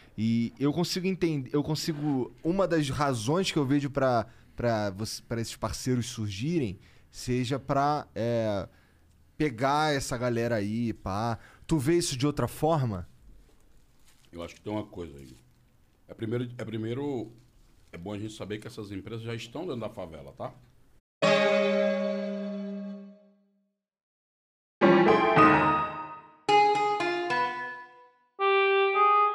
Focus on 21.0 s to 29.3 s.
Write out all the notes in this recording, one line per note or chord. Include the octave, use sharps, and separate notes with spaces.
G3 C#5 D#5
E3 F3 G3 C#4
A3 E4 G#4 G5 C6
G1 D#2 G#3 D#4 D#6 E7
A#5
G#4
G#4
F4
B3
G4
G#4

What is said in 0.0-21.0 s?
E eu consigo entender, eu consigo. Uma das razões que eu vejo para para esses parceiros surgirem seja para pegar essa galera aí, pá. Tu vê isso de outra forma? Eu acho que tem uma coisa aí. É primeiro, é primeiro, é bom a gente saber que essas empresas já estão dentro da favela, tá?